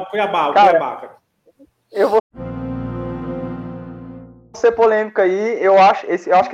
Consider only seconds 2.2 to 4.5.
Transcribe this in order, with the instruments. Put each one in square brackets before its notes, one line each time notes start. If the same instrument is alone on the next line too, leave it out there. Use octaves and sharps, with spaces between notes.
[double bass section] A#1 A#2 D#3 F3 B3 C4